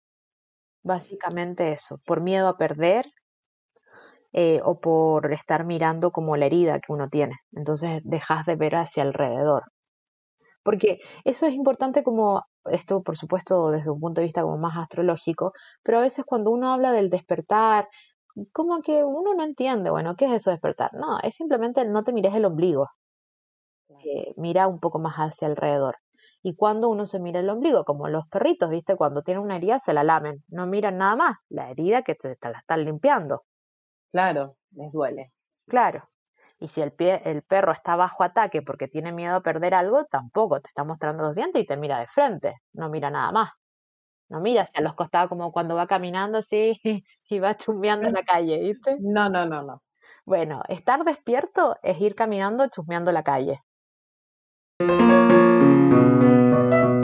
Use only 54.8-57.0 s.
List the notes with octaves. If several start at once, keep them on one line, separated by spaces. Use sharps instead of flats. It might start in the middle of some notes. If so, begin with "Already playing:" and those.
Already playing: F3
C5
A#3
C#5
F3 C#5
C#3
B2
B3
B2 D5
E5
B2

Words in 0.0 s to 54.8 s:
Básicamente eso, por miedo a perder, eh, o por estar mirando como la herida que uno tiene. Entonces dejas de ver hacia alrededor. Porque eso es importante como, esto por supuesto desde un punto de vista como más astrológico, pero a veces cuando uno habla del despertar, como que uno no entiende, bueno, ¿qué es eso de despertar? No, es simplemente no te mires el ombligo, eh, mira un poco más hacia alrededor. Y cuando uno se mira el ombligo, como los perritos, ¿viste? Cuando tienen una herida se la lamen, no miran nada más, la herida que te, la están limpiando. Claro, les duele. Claro. Y si el, pie, el perro está bajo ataque porque tiene miedo a perder algo, tampoco te está mostrando los dientes y te mira de frente, no mira nada más. No mira hacia los costados como cuando va caminando así y va chusmeando en la calle, ¿viste? No, no, no, no. Bueno, estar despierto es ir caminando chusmeando la calle.